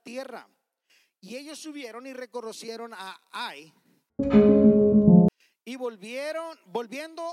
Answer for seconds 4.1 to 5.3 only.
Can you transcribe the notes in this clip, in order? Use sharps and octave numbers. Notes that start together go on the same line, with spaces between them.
C#4
G#3
C#4
G#3
G#4
G#3
F3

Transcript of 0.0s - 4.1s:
tierra. Y ellos subieron y reconocieron a Ai,